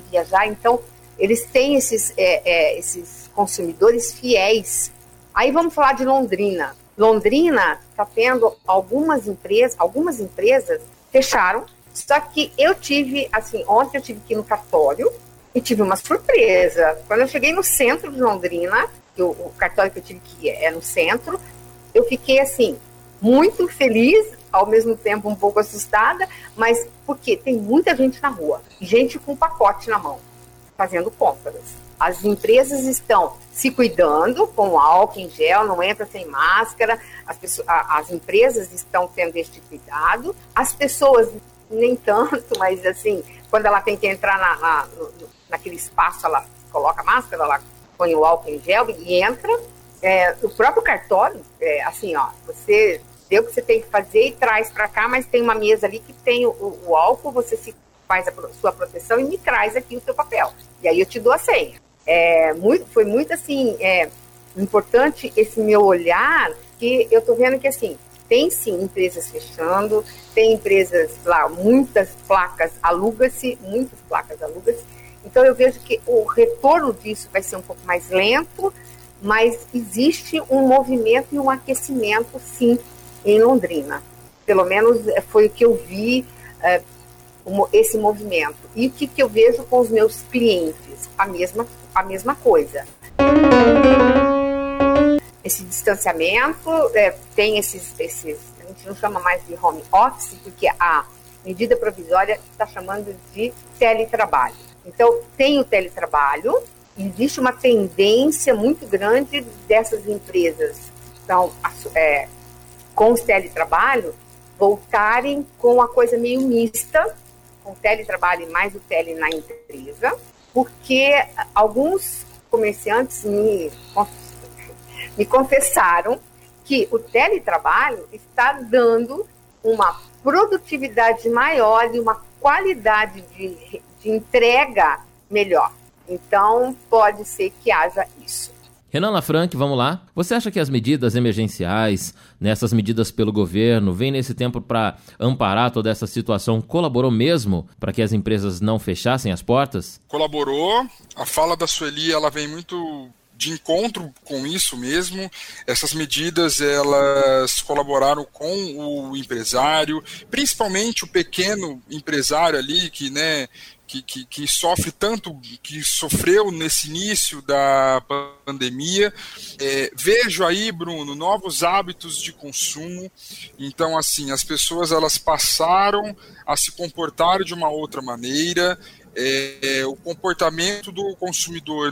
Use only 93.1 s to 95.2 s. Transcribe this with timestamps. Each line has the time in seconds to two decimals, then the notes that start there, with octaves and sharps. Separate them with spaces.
93.19 C#4
93.27 D4
93.36 D#4
93.44 C#4
93.51 B3
93.60 A#3
93.67 D4
93.75 C#4
93.83 C4
93.91 C#4
93.99 B3
94.07 C4
94.15 C#4
94.80 C#4
94.96 D4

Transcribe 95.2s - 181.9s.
Esse distanciamento, é, tem esses, esses a gente não chama mais de home office, porque a medida provisória está chamando de teletrabalho. Então, tem o teletrabalho, existe uma tendência muito grande dessas empresas então, é, com o teletrabalho voltarem com a coisa meio mista, com o teletrabalho e mais o tele na empresa, porque alguns comerciantes me, me confessaram que o teletrabalho está dando uma produtividade maior e uma qualidade de, de entrega melhor. Então, pode ser que haja isso. Renan Lafranc, vamos lá. Você acha que as medidas emergenciais, nessas medidas pelo governo, vêm nesse tempo para amparar toda essa situação, colaborou mesmo para que as empresas não fechassem as portas? Colaborou. A fala da Sueli, ela vem muito de encontro com isso mesmo. Essas medidas elas colaboraram com o empresário, principalmente o pequeno empresário ali que, né, que, que, que, sofre tanto, que sofreu nesse início da pandemia. É, vejo aí, Bruno, novos hábitos de consumo. Então, assim, as pessoas elas passaram a se comportar de uma outra maneira é, é, o comportamento do consumidor,